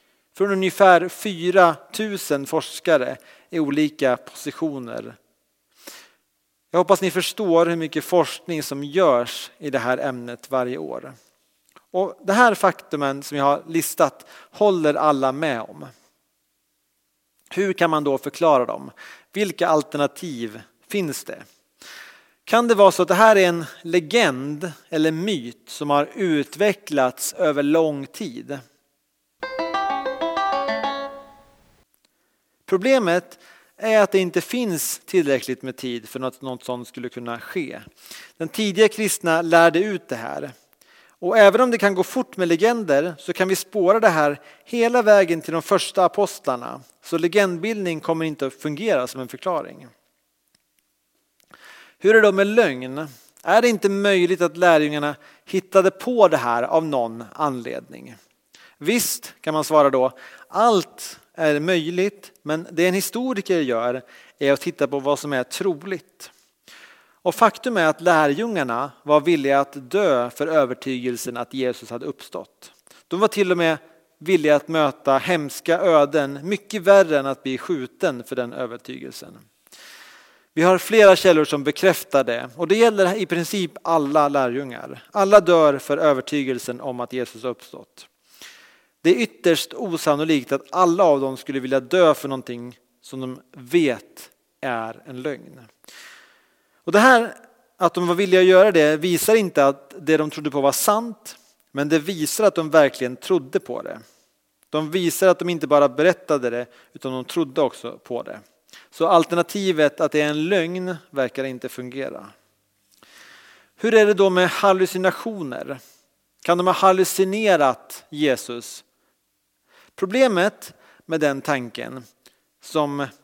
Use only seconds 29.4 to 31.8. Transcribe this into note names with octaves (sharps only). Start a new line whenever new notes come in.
C5
E4
G4
C#4
C5
E4
G4
C#4
A3
C#4